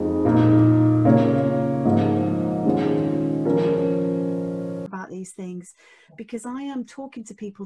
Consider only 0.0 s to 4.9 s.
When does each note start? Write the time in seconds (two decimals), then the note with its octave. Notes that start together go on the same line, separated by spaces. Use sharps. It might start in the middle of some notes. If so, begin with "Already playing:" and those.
Already playing: F2 F3 G#3 D#4
0.25 A#2 A#3 D#4
1.05 C#3 A#3 F4 C#5
1.85 G#2 F3 A#3
2.65 D#3 G#3 C#4 F4
3.45 F3 C#4 A#4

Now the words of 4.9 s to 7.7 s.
about these things because I am talking to people